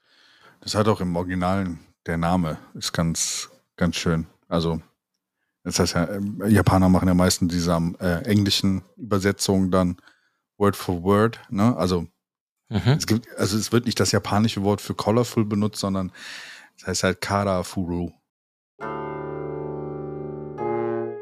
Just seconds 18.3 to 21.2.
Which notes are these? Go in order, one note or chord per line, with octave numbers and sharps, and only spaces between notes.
D2 A2 G4 A4 F5
A#2 G#4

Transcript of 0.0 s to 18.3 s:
Das hat auch im Originalen, der Name ist ganz, ganz schön. Also, das heißt ja, ähm, Japaner machen ja meistens diese äh, englischen Übersetzungen dann Word for Word, ne? Also, mhm. es gibt, also es wird nicht das japanische Wort für colorful benutzt, sondern es heißt halt Karafuru,